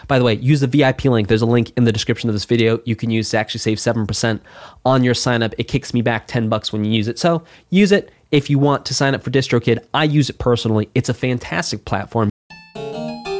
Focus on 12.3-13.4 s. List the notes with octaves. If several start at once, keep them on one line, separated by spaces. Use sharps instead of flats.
A5
C#3 A3
D#3 A#3
G#5
F4 G4 G#5 A5 D6 D#6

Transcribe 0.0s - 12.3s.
By the way, use the VIP link. There's a link in the description of this video you can use to actually save 7% on your sign up. It kicks me back 10 bucks when you use it. So use it if you want to sign up for DistroKid. I use it personally. It's a fantastic platform.